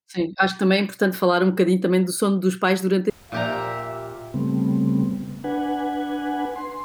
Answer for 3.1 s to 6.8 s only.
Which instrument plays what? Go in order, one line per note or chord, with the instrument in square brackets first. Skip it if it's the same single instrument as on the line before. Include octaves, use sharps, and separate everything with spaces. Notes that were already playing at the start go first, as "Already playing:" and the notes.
[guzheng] A#2 G4 A#5 [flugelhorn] E5
[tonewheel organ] C#3 G3 A3 B3 C4
D4 B4 F#5 G#5
C6